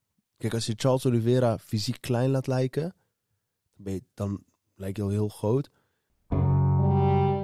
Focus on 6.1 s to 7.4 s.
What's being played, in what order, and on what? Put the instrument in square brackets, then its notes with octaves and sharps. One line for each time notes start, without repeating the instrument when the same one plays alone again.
[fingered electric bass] F#2 [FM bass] C#3
[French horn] G3